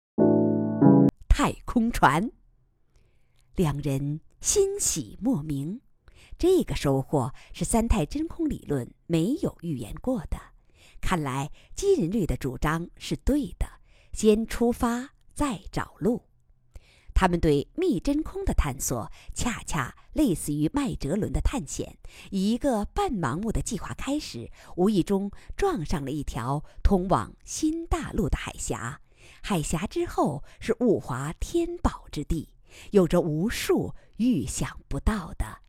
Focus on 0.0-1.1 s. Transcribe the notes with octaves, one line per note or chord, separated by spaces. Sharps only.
A2 E3 A3 D4 F#4
C#3 E3 G3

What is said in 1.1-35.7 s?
太空船。”两人欣喜莫名。这个收获是三态真空理论没有预言过的。看来基人律的主张是对的，先出发再找路。他们对密真空的探索，恰恰类似于麦哲伦的探险，以一个半盲目的计划开始，无意中撞上了一条通往新大陆的海峡。海峡之后是物华天宝之地，有着无数预想不到的。